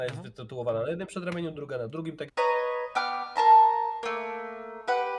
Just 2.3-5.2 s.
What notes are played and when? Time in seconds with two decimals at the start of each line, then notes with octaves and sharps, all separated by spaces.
2.37 B4 C#5 D#5 A#5
2.95 B3 G5 D6 F6
3.36 A#4 A5 A#5 C6
4.03 A3 A#3
4.88 G4 B4 F#5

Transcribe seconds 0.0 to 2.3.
jest Mhm. wytatuowana na jednym przedramieniu, druga na drugim, tak